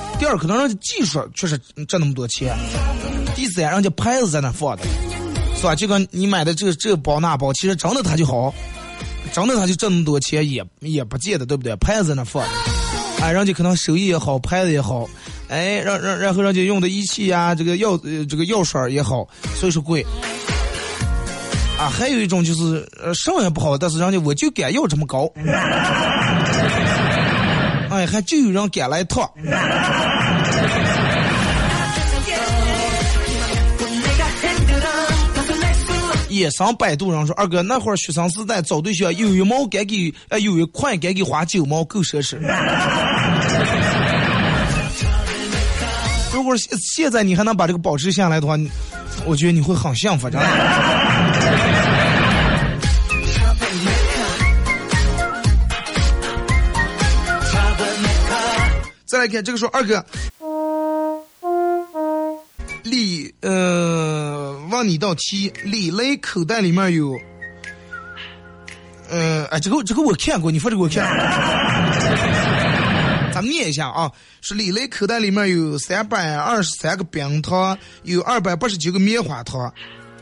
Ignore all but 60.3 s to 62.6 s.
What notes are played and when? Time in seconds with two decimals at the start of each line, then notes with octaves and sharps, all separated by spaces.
60.43 D#4
61.44 F4
61.95 D#4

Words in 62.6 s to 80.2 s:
李呃问你一道题，李雷口袋里面有，呃哎这个这个我看过，你发这个我看过。咱们念一下啊，是李雷口袋里面有三百二十三个冰糖，有二百八十九个棉花糖，